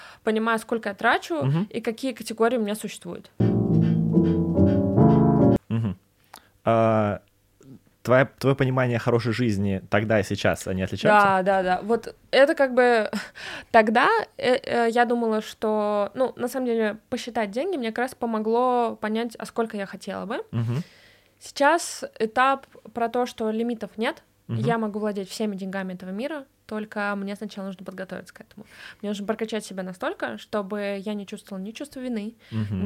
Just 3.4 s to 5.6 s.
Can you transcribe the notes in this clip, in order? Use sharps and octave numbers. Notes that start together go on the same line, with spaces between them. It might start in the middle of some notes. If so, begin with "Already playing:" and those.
Already playing: A#1 A2 G3
A1 A2 E3 A#3
F2 E3 A#3 E4 A4
A1 G2 E3 G3 C#4
C#2 C#3 E3 A3 E4
A#2 G3 C#4